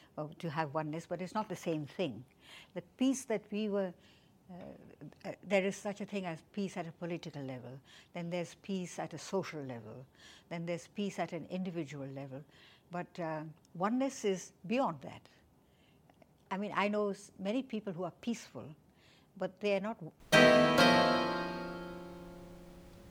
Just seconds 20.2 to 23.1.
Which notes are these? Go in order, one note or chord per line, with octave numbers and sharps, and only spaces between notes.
D#3 A3 B3 E4 G4 D#5
F3 C#4 E4 A#4 D#5 F5